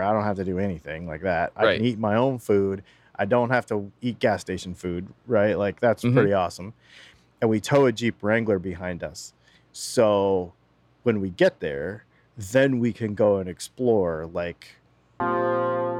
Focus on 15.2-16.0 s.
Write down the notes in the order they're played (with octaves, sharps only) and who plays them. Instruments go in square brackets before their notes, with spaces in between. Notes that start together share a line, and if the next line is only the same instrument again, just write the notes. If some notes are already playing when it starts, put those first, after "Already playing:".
Already playing: [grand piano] A#2 G3 C4 [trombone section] F3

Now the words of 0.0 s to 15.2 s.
I don't have to do anything like that. I Right. can eat my own food. I don't have to eat gas station food, right? Like that's Mhm. pretty awesome. And we tow a Jeep Wrangler behind us. So when we get there, then we can go and explore like